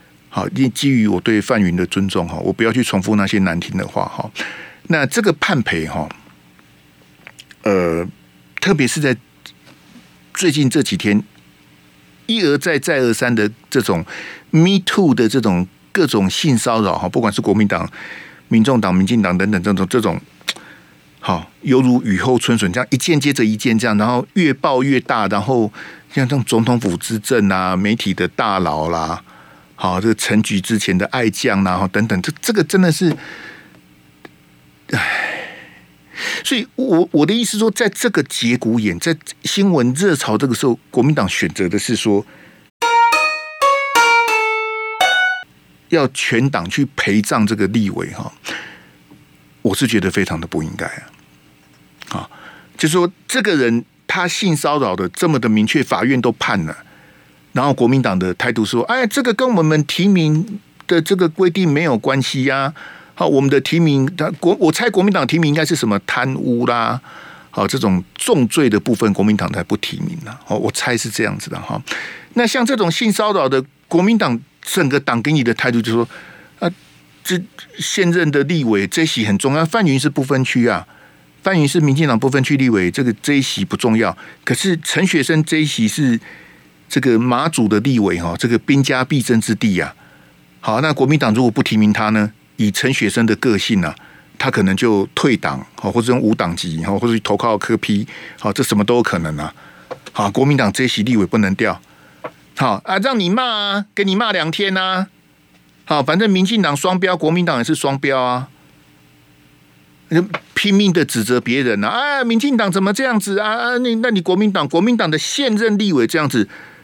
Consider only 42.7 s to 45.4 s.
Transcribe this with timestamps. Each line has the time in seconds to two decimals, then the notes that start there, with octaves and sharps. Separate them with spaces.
42.82 A#4
43.12 D#5
43.62 C#5
43.95 A#4
44.28 A4
45.01 F#5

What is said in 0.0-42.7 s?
好，因基于我对范云的尊重哈，我不要去重复那些难听的话哈。那这个判赔哈，呃，特别是在最近这几天一而再再而三的这种 Me Too 的这种各种性骚扰哈，不管是国民党。民众党、民进党等等这种这种，好犹如雨后春笋，这样一件接着一件，这样然后越爆越大，然后像这种总统府之政啊、媒体的大佬啦，好这个陈菊之前的爱将然后等等，这这个真的是，唉，所以我我的意思说，在这个节骨眼，在新闻热潮这个时候，国民党选择的是说